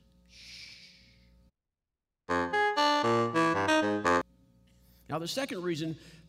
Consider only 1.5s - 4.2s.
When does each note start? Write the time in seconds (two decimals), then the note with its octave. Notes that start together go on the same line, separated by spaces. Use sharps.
2.30 F2
2.53 G#4
2.77 D4
3.03 A#2
3.35 E3
3.55 G2
3.68 D#4
3.82 G#2
4.05 F2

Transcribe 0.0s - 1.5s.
shh.